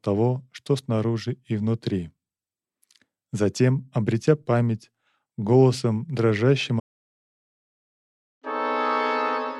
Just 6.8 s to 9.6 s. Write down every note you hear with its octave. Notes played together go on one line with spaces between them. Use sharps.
B3 C4 D#4 G#4 A4 C#5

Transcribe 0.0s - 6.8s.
того, что снаружи и внутри. Затем, обретя память, Голосом, дрожащим